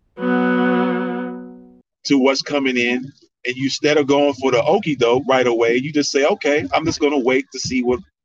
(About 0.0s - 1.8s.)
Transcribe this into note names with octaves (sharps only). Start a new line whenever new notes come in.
F#3 B3